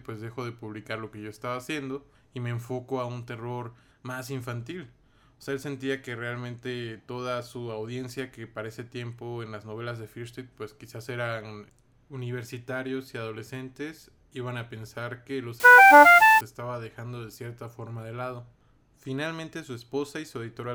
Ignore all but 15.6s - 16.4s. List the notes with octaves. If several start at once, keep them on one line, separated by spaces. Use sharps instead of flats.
B4
G5
D4
F5
A5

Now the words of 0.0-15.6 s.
pues dejo de publicar lo que yo estaba haciendo y me enfoco a un terror más infantil? O él sentía que realmente toda su audiencia que para ese tiempo en las novelas de Street pues quizás eran universitarios y adolescentes iban a pensar que los